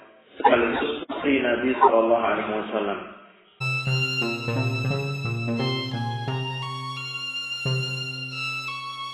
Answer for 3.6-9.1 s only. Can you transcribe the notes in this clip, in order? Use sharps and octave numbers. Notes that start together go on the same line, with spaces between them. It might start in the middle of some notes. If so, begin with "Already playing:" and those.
Already playing: C3 E6
C3 F6
A#2 E6
A#2
C3
C3
C#3
A#2
A#2
C3 C6
A#2 G#5
C3 A#5
C#6
F6
C3
E6
C#6